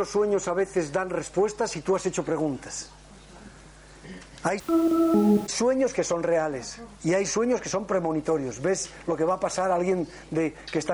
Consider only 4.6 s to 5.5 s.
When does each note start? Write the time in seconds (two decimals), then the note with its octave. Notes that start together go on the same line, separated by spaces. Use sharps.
4.69 E4
4.91 E4
5.14 G#3